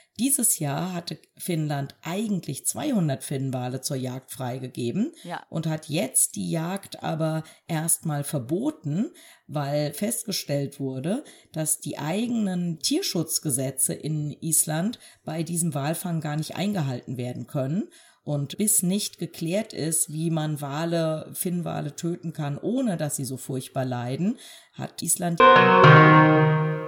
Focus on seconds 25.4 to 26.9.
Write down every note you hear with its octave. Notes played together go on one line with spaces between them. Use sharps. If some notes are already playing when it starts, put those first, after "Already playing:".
Already playing: B3 A#4 C5
F#3
D#3